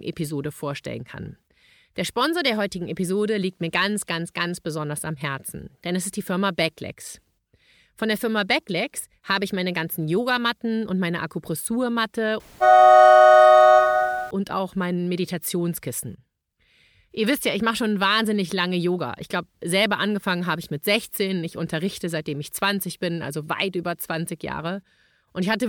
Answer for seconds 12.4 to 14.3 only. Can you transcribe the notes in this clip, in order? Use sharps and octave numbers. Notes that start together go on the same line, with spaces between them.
F#4 D#5 F#5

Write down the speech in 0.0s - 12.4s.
Episode vorstellen kann. Der Sponsor der heutigen Episode liegt mir ganz, ganz, ganz besonders am Herzen, denn es ist die Firma Backlegs. Von der Firma Backlegs habe ich meine ganzen Yogamatten und meine Akupressurmatte